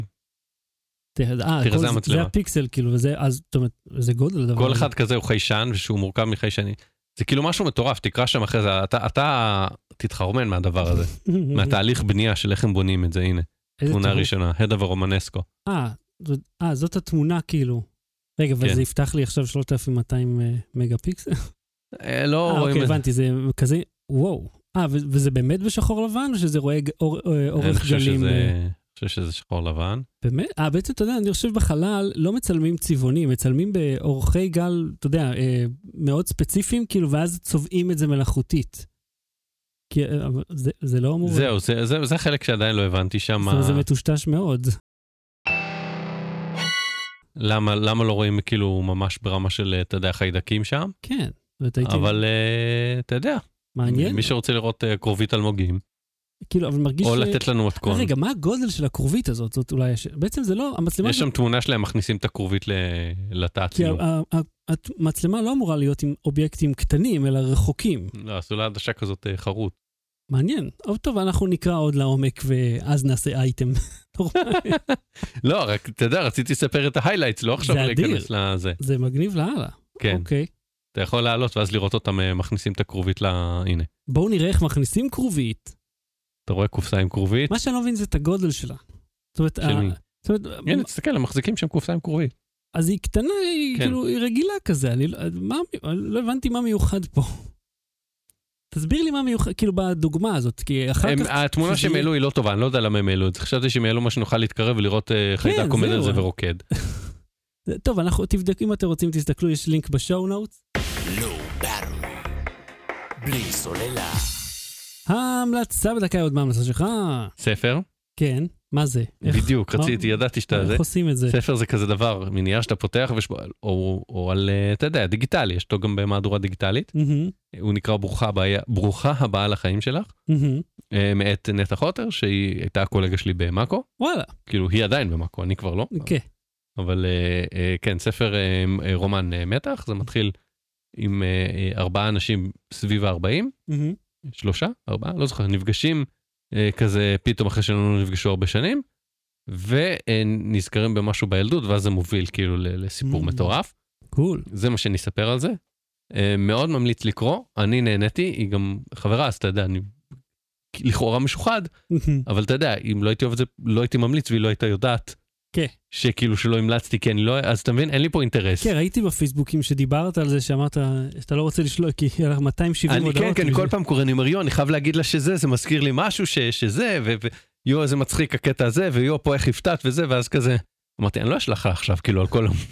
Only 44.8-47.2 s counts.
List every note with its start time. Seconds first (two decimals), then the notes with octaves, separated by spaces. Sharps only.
45.47 E3 G3 G5 E7
46.55 C#6 F#6 B6